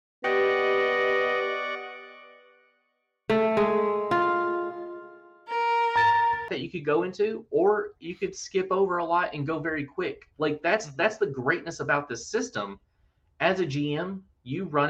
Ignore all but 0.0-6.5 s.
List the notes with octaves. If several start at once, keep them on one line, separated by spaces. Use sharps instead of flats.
B3 G4 D5 D#5 F#5 C#6
A3
G#3
F4
A#4
A#5 A6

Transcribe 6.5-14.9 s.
that you could go into, or you could skip over a lot and go very quick. Like that's Mhm. that's the greatness about this system. As a GM, you run